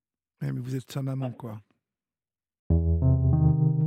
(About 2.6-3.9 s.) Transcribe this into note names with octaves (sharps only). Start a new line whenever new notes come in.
E2
C3
D#3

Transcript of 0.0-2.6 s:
Mais vous êtes sa maman, quoi.